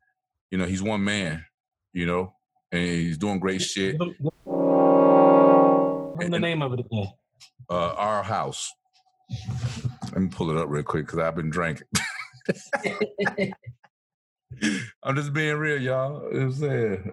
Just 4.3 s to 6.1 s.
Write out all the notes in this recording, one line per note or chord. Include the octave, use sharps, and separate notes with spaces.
D#3 F3 G3 C#4